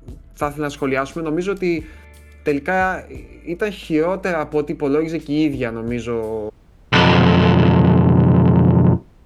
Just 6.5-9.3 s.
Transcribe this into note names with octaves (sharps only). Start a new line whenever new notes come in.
B1 F2